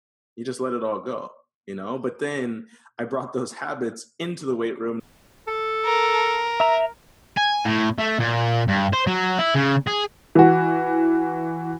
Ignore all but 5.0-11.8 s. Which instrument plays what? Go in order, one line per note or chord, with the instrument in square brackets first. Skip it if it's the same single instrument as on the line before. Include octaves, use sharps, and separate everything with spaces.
[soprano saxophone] A4
[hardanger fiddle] A#4
[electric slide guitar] E5 A#5
[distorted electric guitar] G#5
A2
A3
A#2
G2
C5
F#3
E4
C#3
G#4
[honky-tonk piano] E3 F#4